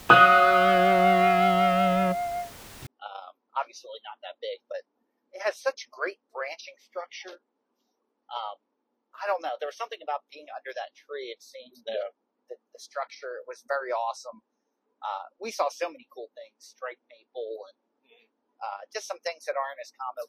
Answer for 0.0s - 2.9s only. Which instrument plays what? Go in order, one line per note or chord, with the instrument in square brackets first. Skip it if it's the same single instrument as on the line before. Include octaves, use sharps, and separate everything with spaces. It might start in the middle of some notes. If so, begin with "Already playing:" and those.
[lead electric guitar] F#3 [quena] F5 [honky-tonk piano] D#6 F#6